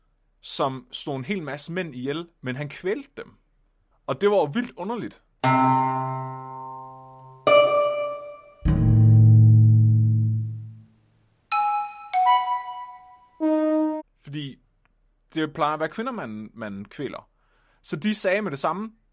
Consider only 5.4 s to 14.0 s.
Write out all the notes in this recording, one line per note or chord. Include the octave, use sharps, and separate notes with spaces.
C3
D5
A2 D#3
G#5 E6
F#5
B5
D#4